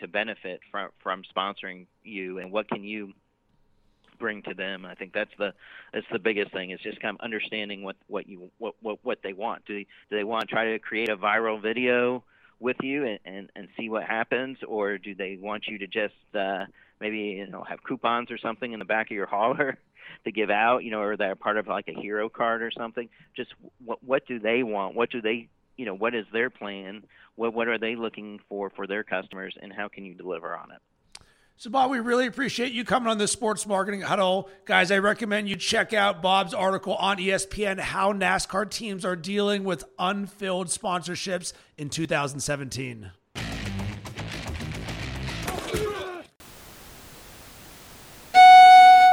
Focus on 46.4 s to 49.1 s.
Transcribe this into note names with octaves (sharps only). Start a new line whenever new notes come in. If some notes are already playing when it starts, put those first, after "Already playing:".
F#5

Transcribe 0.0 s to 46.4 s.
to benefit from from sponsoring you and what can you bring to them? I think that's the that's the biggest thing is just kind of understanding what what you what what, what they want. Do they, do they want to try to create a viral video with you and, and and see what happens? Or do they want you to just uh maybe you know have coupons or something in the back of your hauler to give out you know or they're part of like a hero card or something? Just what what do they want? What do they you know what is their plan? What what are they looking for for their customers and how can you deliver on it? So bob we really appreciate you coming on the sports marketing huddle. Guys i recommend you check out bob's article on espn how nascar teams are dealing with unfilled sponsorships in 2017